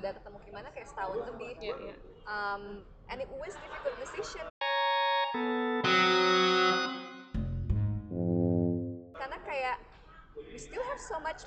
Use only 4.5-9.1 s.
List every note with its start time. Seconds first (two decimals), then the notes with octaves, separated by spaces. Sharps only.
4.61 C#5 G#5 A#5
5.34 B3 A4
5.84 F#3 C4 D#6 F#6
7.34 F1
7.70 G#2
8.11 F2